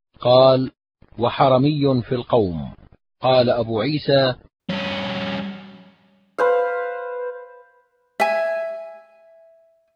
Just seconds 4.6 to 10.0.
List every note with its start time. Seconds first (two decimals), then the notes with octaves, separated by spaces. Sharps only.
4.69 G2 C#4
6.38 B4 C5 F5
8.20 E5 G#5